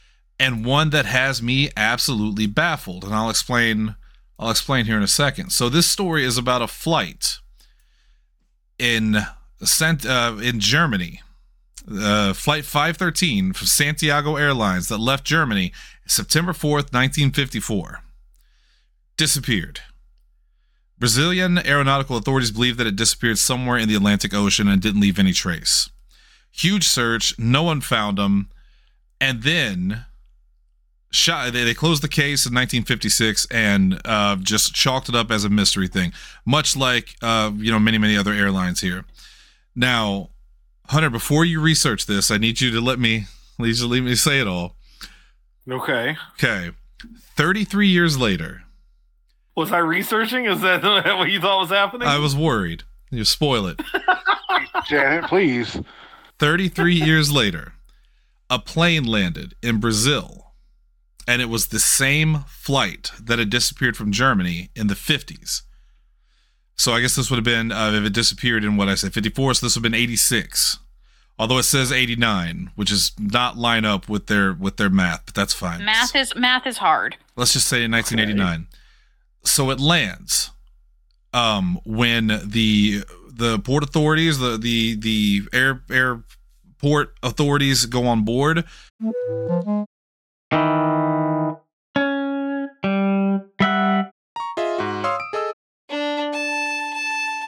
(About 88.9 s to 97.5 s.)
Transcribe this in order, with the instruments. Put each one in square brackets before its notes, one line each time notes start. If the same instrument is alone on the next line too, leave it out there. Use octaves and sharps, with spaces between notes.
[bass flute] A3
B4
[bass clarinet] A2
F3
G#3
[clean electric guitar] D#3 E3
[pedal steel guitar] C#4
G3
G3 E5 F#5
[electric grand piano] A#5 C#6
F4 G#4 D#5 E5
G#2 F#4
C#5 F5 C6 D#6 E6
D7
G#4 A4 D#5 D#6 E6
[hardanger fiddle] D4
A5
A5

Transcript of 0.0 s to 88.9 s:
and one that has me absolutely baffled. And I'll explain I'll explain here in a second. So this story is about a flight in uh, in Germany, uh, flight 513 from Santiago Airlines that left Germany September 4th, 1954. Disappeared. Brazilian aeronautical authorities believe that it disappeared somewhere in the Atlantic Ocean and didn't leave any trace. Huge search, no one found them, and then shot. They, they closed the case in 1956 and uh, just chalked it up as a mystery thing, much like uh, you know many many other airlines here. Now, Hunter, before you research this, I need you to let me let you let me say it all. Okay. Okay, 33 years later, Was I researching? Is that what you thought was happening? I was worried. You spoil it. Janet, please. 33 years later, a plane landed in Brazil, and it was the same flight that had disappeared from Germany in the 50s. So I guess this would have been, uh, if it disappeared in what I said, 54, so this would have been 86. Although it says 89, which is not line up with their with their math, but that's fine. Math is math is hard. Let's just say in 1989. So it lands um, when the the port authorities, the the the air airport authorities go on board,